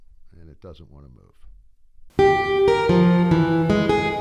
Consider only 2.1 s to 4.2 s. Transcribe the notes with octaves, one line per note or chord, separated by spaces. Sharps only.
G4
A#4
F3
E3
G#3
G#4